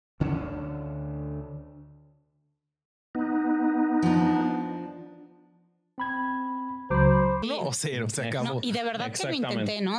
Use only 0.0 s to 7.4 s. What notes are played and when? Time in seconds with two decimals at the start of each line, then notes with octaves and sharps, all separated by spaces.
0.20 D2 D3 C#4
3.15 B3 D#4
4.03 F3 D4
5.98 C4 B5 G#6
6.90 C#2 F#3 C5 A#5 B5 D6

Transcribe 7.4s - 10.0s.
uno o cero, se Eh, acabó. No, y de verdad que lo intenté, ¿no?